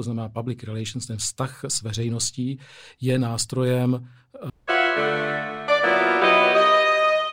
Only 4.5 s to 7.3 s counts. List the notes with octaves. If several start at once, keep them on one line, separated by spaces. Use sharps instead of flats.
F4 G4 B4 C#5 E5 F#5
D3 A3
D5
F#3 A#3 B3 E4 F4
F#3 B3 E4 F#4 G4 D#5
D#5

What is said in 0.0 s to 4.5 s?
znamená public relations, ten vztah s veřejností, je nástrojem